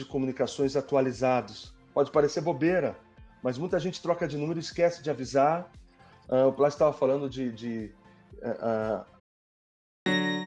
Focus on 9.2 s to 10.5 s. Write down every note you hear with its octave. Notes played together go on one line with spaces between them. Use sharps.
D3 F#3 A#6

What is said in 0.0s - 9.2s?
comunicações atualizados. Pode parecer bobeira, mas muita gente troca de número e esquece de avisar. Uh, o Plástico estava falando de, de uh,